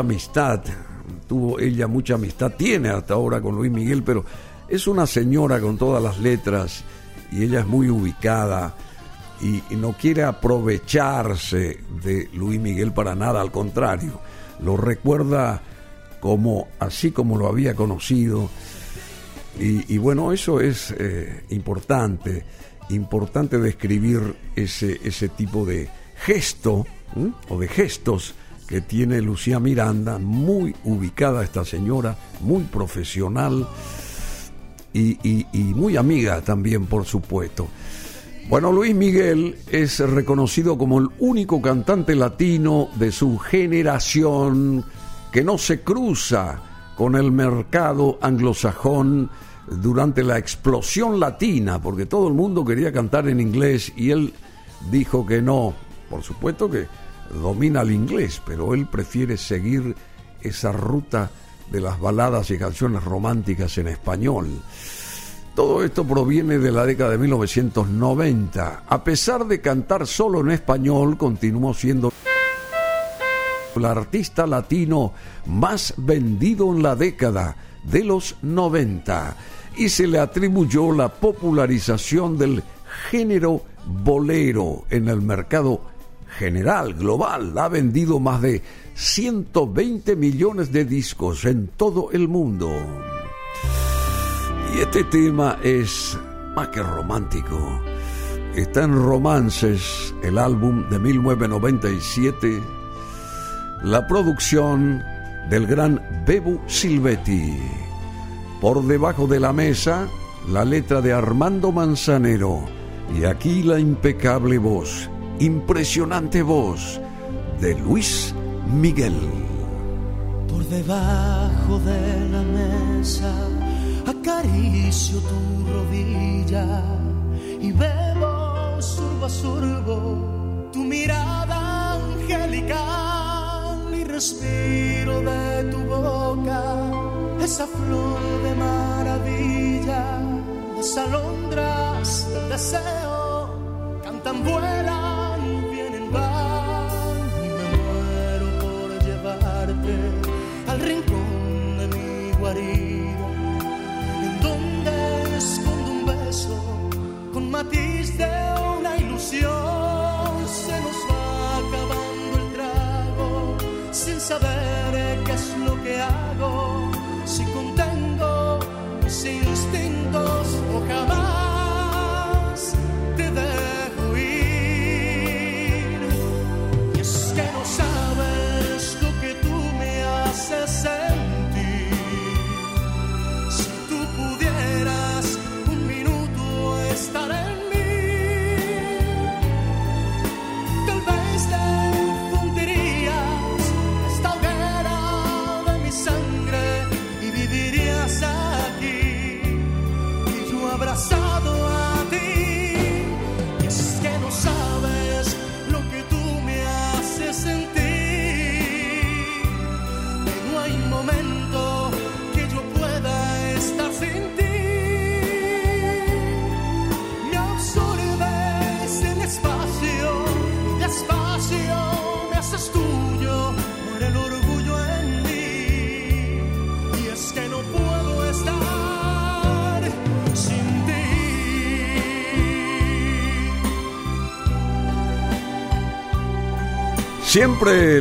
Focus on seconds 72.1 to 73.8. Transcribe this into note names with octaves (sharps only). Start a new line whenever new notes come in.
C5
E5
C5